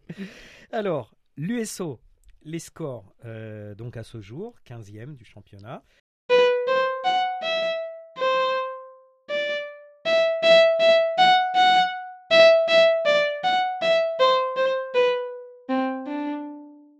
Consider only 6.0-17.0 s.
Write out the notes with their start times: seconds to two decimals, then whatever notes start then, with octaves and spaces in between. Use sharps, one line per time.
6.30 B4
6.67 C5
7.05 F#5
7.43 E5
8.18 C5
9.30 D5
10.06 E5
10.43 E5
10.80 E5
11.18 F#5
11.56 F#5
12.31 E5
12.69 E5
13.06 D5
13.44 F#5
13.82 E5
14.19 C5
14.56 C5
14.95 B4
15.70 C4
16.07 D4